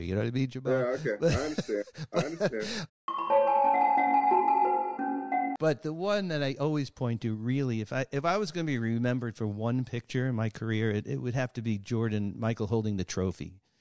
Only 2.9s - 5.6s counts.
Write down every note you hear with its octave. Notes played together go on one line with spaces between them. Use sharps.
C#6
B5
C#5 A5
G#5
C#4 A5
F#5
G#5
C#4 F#5
G#5
F#4 A5
G#5
B4
C#4
C#4 F#5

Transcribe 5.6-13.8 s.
But the one that I always point to, really, if I if I was going to be remembered for one picture in my career, it, it would have to be Jordan Michael holding the trophy.